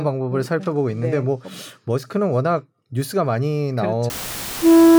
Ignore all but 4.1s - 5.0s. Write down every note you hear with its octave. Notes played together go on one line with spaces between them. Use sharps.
E4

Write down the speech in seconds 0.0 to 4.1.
방법을 살펴보고 있는데 네. 뭐 머스크는 워낙 뉴스가 많이 그렇죠.